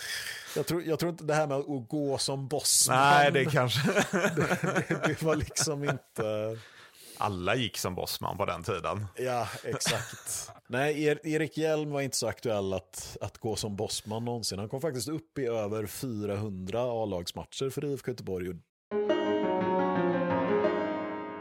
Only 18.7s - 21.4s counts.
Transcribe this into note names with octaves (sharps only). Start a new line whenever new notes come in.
G#3
D#4
G#3
F#3
F#3
C#4
F3
C4
F#2
G#3
D#4